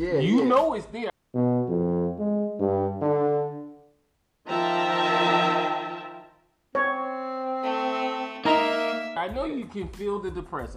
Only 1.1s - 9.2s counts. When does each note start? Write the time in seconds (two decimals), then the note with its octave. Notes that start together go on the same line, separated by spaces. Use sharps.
1.35 B2
1.68 F2
2.18 G#3
2.60 G2
3.02 D3
4.49 D#3 F3 E5 G5 A5 A#5
6.75 C4 C#5
7.63 A3
8.45 A#3 D#4 E5 A#5